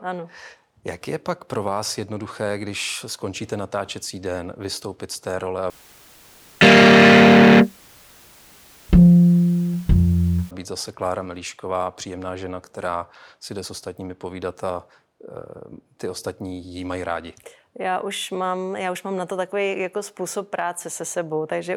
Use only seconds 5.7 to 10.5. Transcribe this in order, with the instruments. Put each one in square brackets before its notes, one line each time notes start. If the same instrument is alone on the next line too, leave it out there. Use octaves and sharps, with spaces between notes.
[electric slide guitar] G3 A#3
[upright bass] F3
F2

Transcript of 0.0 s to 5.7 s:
Ano. Jak je pak pro vás jednoduché, když skončíte natáčecí den, vystoupit z té role a